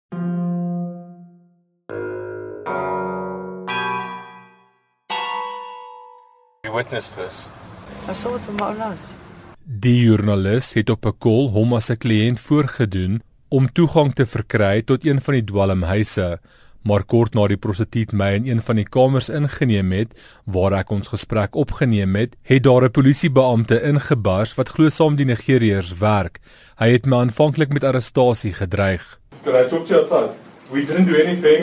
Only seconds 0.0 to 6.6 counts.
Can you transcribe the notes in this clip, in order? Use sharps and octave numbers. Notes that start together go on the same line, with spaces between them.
F3
G#1
E2 C#3 F#3 A#4
B2 G4 G#5
B4 A5 A#5 C#6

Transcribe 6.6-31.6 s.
you witnessed this? I saw it with my own eyes. Die joernalis het op 'n kol hom as 'n kliënt voorgedoen om toegang te verkry tot een van die dwelmhuise, maar kort na die prostituut my in een van die kamers ingeneem het waar ek ons gesprek opgeneem het, het daar 'n polisiebeampte ingebars wat glo saam die Nigeriërs werk. Hy het my aanvanklik met arrestasie gedreig. Could I talk to you outside? We didn't do anything.